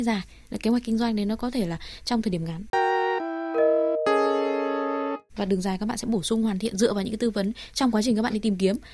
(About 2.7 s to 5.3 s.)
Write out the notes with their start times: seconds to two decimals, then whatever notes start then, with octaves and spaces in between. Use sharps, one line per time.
2.73 F#4 A#4 G5 A#5
3.20 E4
3.54 A#4 D#5
4.06 C#4 G#4 A4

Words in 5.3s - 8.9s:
Và đường dài các bạn sẽ bổ sung hoàn thiện dựa vào những cái tư vấn trong quá trình các bạn đi tìm kiếm.